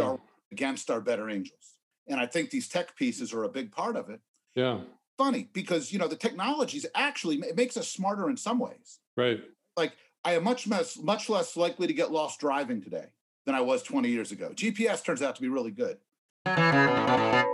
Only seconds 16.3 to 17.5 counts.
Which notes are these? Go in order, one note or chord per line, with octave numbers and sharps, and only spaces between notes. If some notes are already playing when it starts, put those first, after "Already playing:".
F#3
E3
C#3
B2
A2
B2
A2
B2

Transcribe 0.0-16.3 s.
are against our better angels. And I think these tech pieces are a big part of it. Yeah. Funny because you know the technology is actually it makes us smarter in some ways. Right. Like I am much less much less likely to get lost driving today than I was 20 years ago. GPS turns out to be really good.